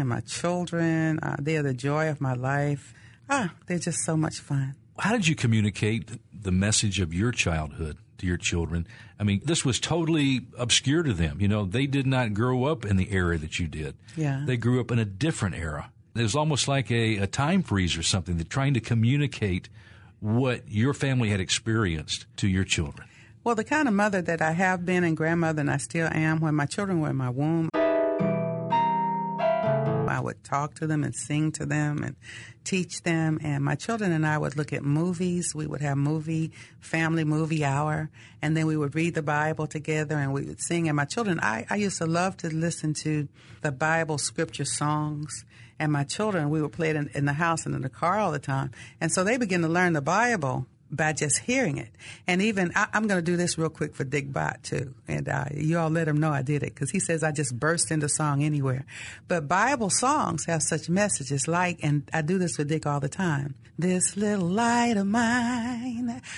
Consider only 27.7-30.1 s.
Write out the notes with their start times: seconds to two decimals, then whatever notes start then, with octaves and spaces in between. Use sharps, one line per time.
27.74 D#4 G4 G#4 B4 E5 A5
28.19 B2 E3 G3 D7
28.70 C4 A#5 C7
29.38 C#5 E5 F5 G5 B5
29.63 C#3 A3
29.86 A1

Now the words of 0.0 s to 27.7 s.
and my children. Uh, they are the joy of my life. Ah, they're just so much fun. How did you communicate the message of your childhood? To your children. I mean, this was totally obscure to them. You know, they did not grow up in the era that you did. Yeah. They grew up in a different era. It was almost like a, a time freeze or something. They're trying to communicate what your family had experienced to your children. Well, the kind of mother that I have been and grandmother and I still am, when my children were in my womb,